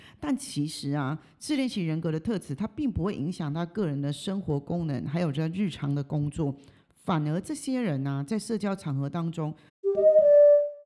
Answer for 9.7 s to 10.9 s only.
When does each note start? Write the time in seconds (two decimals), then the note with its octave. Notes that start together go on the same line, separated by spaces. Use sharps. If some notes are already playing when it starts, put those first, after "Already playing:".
9.84 G4
9.96 D#5
10.08 D#5
10.20 D5